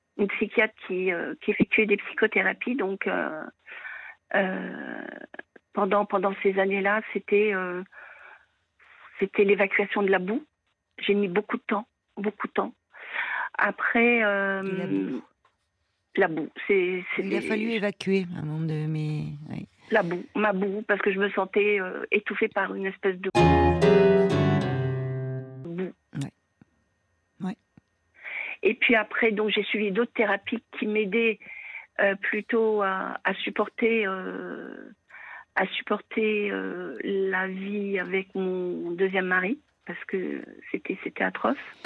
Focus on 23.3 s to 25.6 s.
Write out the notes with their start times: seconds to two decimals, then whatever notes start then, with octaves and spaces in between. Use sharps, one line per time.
23.35 E2 C#3 D4 F4 D#5 G#5
23.81 F#3 C4 G4 G#4 B4 E5
24.30 G2 D3 C#4 D4 E4 F#4
24.61 C3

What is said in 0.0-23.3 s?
une psychiatre qui, euh, qui effectuait des psychothérapies. Donc, pendant pendant ces années-là, c'était, c'était l'évacuation de la boue. J'ai mis beaucoup de temps, beaucoup de temps. Après, la boue. c'est, Il a fallu évacuer un moment de mes. oui. la boue, ma boue, parce que je me sentais euh, étouffée par une espèce de